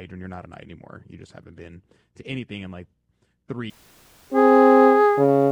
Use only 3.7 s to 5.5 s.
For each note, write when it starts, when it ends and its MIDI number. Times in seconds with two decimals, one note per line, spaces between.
4.33 4.98 60
4.33 5.21 68
5.18 5.50 49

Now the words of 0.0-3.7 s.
Adrian, you're not a knight anymore. You just haven't been to anything in like three